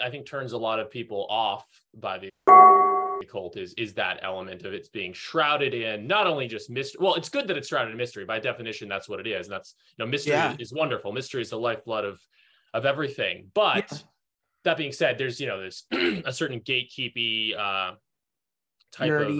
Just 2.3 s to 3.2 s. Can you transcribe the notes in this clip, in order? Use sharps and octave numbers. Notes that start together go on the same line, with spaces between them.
G4 F#5